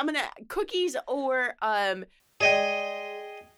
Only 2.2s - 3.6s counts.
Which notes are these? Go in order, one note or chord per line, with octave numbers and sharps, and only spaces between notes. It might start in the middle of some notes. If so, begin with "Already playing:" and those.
G#3 G#4 D5 D#5 G5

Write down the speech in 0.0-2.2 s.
I'm gonna cookies or um